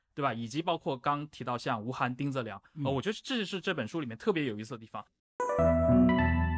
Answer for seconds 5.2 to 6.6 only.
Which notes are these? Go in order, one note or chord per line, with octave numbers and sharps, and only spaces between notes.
B4
D5
E2 E5
B2 F#3
B5
E2 A5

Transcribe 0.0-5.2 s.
对吧？以及包括刚提到像吴晗、丁泽良，呃，我觉得这是这本书里面特别有意思的地方。